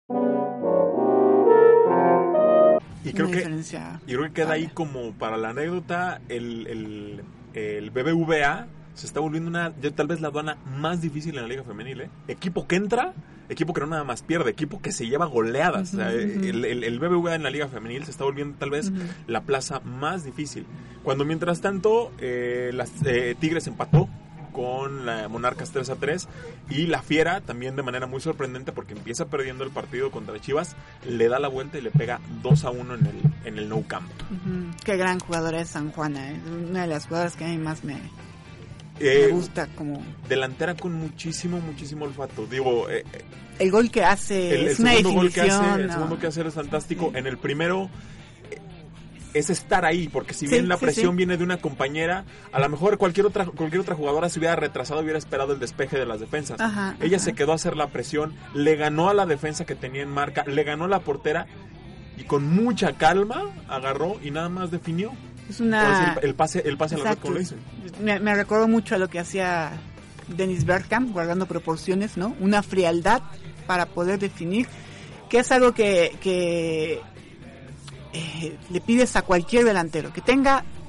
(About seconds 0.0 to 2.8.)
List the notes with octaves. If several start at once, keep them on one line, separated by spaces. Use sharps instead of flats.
C#3 G3 B3
G#2 F3 D4 A#4 C#5
C3 A#3 D#4 F#4 G4
D2 A4 A#4
C3 F3 F#3 F4 A#4
D#2 F#3 F4 D#5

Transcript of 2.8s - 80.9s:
Y creo una que- diferencia. Y creo que queda ahí como para la anécdota, el, el, el BBVA se está volviendo una, ya tal vez la aduana más difícil en la liga femenil, ¿eh? Equipo que entra, equipo que no nada más pierde, equipo que se lleva goleadas. O sea, el, el- el BBVA en la liga femenil se está volviendo tal vez la plaza más difícil. Cuando mientras tanto, eh, las eh, Tigres empató con la Monarcas 3 a 3 y la Fiera también de manera muy sorprendente porque empieza perdiendo el partido contra Chivas, le da la vuelta y le pega 2 a 1 en el, en el No Camp. Qué gran jugadora es San Juana, ¿eh? una de las jugadoras que a mí más me, Eh, Me gusta como delantera con muchísimo, muchísimo olfato. Digo, eh, eh, el gol que hace el, el es una segundo gol que hace, el segundo que hace es fantástico. En el primero eh, es estar ahí, porque si Sí, bien la presión sí. viene de una compañera, a lo mejor cualquier otra cualquier otra jugadora se hubiera retrasado, hubiera esperado el despeje de las defensas. Ajá, Ella ajá. se quedó a hacer la presión, le ganó a la defensa que tenía en marca, le ganó a la portera y con mucha calma agarró y nada más definió. Es una decir, el pase, el pase a la red, Exacto. como dicen. Me, me recordó mucho a lo que hacía Dennis Bergkamp, guardando proporciones, ¿no? Una frialdad para poder definir, que es algo que, que eh, le pides a cualquier delantero, que tenga